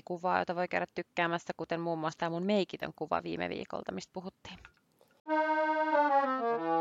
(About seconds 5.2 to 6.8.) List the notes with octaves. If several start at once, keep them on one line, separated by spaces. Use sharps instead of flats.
D#4
D4
C#4
C4
A#3
D#3
E3